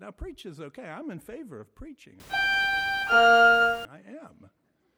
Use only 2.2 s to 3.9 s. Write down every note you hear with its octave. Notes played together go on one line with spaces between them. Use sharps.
G5
A#3 F6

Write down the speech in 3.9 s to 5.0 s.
I am.